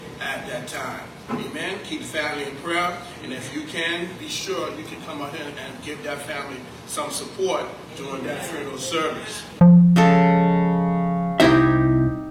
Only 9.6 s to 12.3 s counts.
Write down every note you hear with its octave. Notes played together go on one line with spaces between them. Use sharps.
F3
C#3 G#3 A4
C2 C4 D#4 E4 G4 E5